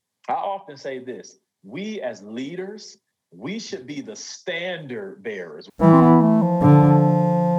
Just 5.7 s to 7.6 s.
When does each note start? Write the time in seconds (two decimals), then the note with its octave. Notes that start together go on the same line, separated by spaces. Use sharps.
5.80 E3 G3
5.93 C4
6.01 B3
6.21 A3
6.42 F3
6.62 D3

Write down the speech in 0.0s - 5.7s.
I often say this we as leaders, we should be the standard bearers.